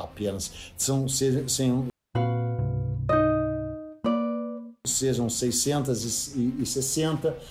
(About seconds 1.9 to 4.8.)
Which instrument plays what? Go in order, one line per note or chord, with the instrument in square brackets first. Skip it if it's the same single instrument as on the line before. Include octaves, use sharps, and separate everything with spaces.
[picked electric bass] A#2 C4 [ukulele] F#4 B4 F5
[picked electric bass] C#2 G#2 C3
[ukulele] D#4 D#5
[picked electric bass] A#3 [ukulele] B4 D5